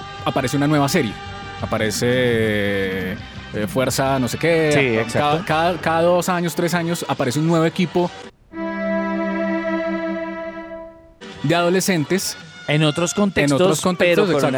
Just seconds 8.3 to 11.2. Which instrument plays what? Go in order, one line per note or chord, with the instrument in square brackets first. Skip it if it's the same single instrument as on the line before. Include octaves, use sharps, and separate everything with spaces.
[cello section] G3 E4 E5